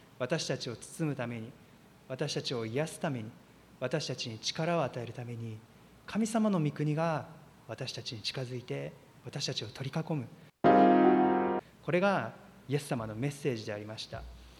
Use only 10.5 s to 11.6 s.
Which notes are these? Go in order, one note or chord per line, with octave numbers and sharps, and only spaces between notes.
D#3 G3 C4 D#4 F4 G#4 F5
F#4 F#5